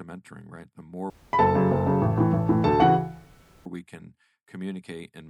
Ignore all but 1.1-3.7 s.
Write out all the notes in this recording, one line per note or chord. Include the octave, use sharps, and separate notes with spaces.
B5
F#1 A4 A5
F#2 C#3
F#1
F#2 C#3
A1
A2 E3
A1
A2 E3
D2 A4 A5
C#3 E3 F#4 F#5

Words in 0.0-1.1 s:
mentoring, right? The more